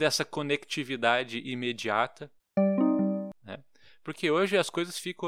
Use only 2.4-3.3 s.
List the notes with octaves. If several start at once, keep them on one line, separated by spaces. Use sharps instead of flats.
G3 D5
C4 D#4
G3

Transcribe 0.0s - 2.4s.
dessa conectividade imediata,